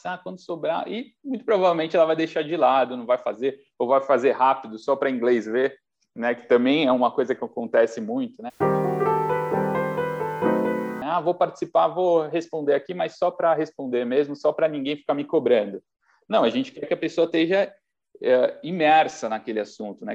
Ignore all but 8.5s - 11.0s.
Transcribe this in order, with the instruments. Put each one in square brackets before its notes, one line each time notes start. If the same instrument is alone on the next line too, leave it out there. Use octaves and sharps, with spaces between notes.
[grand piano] D#3 G3 C4 G4
F#4
G4
A4
B4
D#3 G3 C4 A4
C5
B4
A4
F#3 A3 C4 D#4 B4
B4